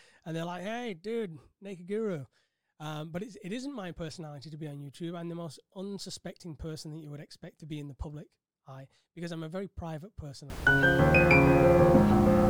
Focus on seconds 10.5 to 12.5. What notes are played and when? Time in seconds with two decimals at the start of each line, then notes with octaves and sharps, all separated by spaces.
10.67 C#3 F#6
10.83 F3 G6
10.99 D#2
11.14 F3 D#7
11.31 C#3 D7
11.47 F3
11.63 F3
11.78 D#2
11.94 G#2
12.11 A#1
12.26 F3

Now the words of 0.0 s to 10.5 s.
and they're like, "Hey, dude, Naked Guru." Um, but it's, it isn't my personality to be on YouTube. I'm the most unsuspecting person that you would expect to be in the public eye because I'm a very private person.